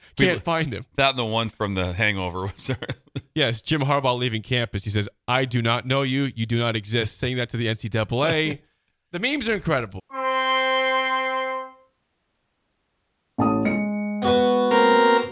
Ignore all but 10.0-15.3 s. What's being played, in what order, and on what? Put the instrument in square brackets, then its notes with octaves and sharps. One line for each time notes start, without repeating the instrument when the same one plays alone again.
[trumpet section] C4 C5 C6
[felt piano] A1 A5 D#6
G#3 C#7
[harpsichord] B3 F#4 B4
[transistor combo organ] A#3 C4 A#4